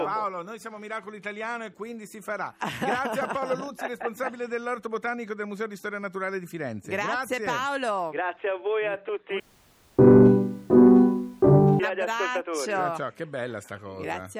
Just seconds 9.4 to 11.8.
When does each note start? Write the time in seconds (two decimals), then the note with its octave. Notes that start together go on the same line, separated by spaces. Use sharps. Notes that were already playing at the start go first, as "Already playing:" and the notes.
9.98 B2 G3 D4 G4 B4
10.70 G3 B3 F#4
11.42 D3 G3 D4 G4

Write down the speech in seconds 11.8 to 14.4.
gli ascoltatori abbraccio. Ciao, ciao, che bella sta cosa. Grazie